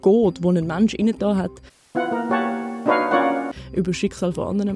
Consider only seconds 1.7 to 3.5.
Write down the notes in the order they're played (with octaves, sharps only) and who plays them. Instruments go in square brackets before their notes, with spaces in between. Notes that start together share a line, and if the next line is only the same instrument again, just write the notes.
[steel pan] B3 E4 F4 F#5
A#3 A#4
A#3 G4 C#5 F#5 A5
D4 D#4 F#4 B4 C#5 F5
C#4 F4 A#4 C#5 D5 F#5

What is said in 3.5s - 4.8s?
über das Schicksal von anderen